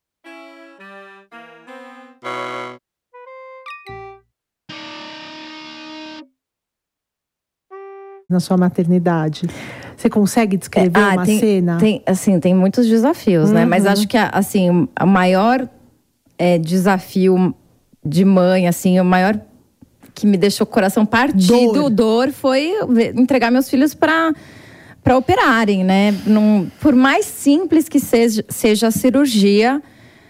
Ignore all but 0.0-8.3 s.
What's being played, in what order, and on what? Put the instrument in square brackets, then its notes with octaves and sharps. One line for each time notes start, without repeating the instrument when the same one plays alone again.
[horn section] C#4 E4
G3
E3 A#3
B3 C4
[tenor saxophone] B2 [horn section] D#4 E4 C#5
[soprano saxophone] B4
C5
[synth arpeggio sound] D6 A#6 D#7
[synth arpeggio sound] A#1 B6 [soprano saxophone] G4
[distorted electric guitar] D#4 D5
[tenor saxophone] G4